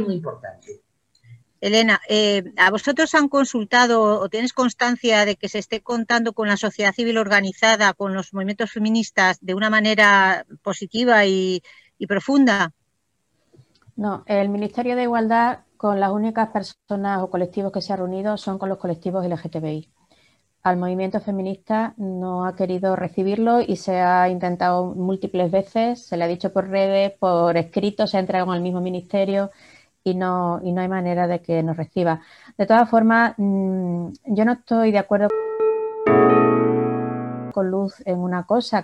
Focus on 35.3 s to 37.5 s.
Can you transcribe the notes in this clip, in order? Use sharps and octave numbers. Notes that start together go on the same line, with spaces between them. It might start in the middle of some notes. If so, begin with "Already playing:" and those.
Already playing: A4
A4
B2 A3 C#4 E4 G#4
A4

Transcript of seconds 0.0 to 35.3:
muy importante. Elena, eh, ¿a vosotros han consultado o tienes constancia de que se esté contando con la sociedad civil organizada, con los movimientos feministas de una manera positiva y, profunda? No, el Ministerio de Igualdad con las únicas personas o colectivos que se ha reunido son con los colectivos LGTBI. Al movimiento feminista no ha querido recibirlo y se ha intentado múltiples veces, se le ha dicho por redes, por escrito, se ha entregado al mismo ministerio y no, y no hay manera de que nos reciba. De todas formas, mm, yo no estoy de acuerdo